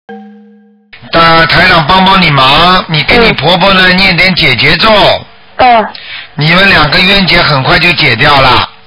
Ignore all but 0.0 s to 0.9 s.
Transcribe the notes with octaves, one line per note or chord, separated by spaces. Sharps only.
G#3 A#4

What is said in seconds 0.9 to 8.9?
的台长帮帮你忙，你给你嗯婆婆呢念点解结咒，嗯你们两个冤结很快就解掉了，